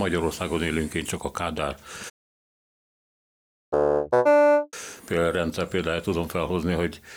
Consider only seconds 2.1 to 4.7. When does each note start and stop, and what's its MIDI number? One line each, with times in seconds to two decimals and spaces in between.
3.72 4.00 38
4.12 4.20 47
4.25 4.58 62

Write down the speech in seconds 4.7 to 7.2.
rendszer példáját tudom felhozni, hogy